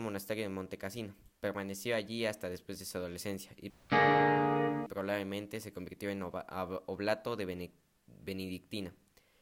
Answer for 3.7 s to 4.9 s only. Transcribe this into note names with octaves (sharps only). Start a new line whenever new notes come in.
D3 A#3 G#4